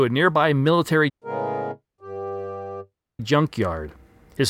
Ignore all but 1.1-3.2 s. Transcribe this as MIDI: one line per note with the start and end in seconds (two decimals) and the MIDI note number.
1.24 1.71 45
1.24 1.71 49
1.24 1.71 56
1.24 1.71 59
1.24 1.71 68
1.24 1.71 70
2.01 2.80 43
2.01 2.80 67